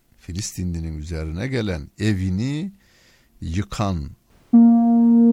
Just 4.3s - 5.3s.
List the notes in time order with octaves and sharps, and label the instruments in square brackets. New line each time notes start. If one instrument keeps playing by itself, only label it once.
[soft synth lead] A#3